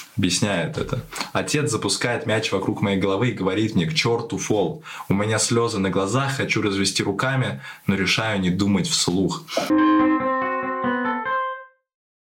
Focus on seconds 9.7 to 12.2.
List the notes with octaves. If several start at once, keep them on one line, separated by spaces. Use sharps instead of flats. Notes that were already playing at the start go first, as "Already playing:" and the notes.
Already playing: C4 D#4
C5
C4
C4
F#4
C4
B3
A4
C5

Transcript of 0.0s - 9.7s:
объясняет это. Отец запускает мяч вокруг моей головы и говорит мне, к черту фол. У меня слезы на глазах, хочу развести руками, но решаю не думать вслух.